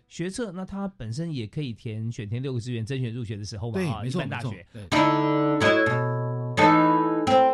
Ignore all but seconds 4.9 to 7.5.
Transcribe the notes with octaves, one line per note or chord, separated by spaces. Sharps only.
D3 D#4 E4
F#3 E4 D#5
B2
E3 D#4 A4
C4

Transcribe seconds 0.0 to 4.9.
学测，那他本身也可以填选填六个志愿甄选入学的时候嘛，啊，一般大学，对。